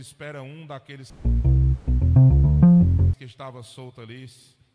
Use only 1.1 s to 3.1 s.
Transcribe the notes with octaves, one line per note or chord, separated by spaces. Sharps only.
A#1
C2
B1
E1
C3
C#2
D2
F3
F1
F1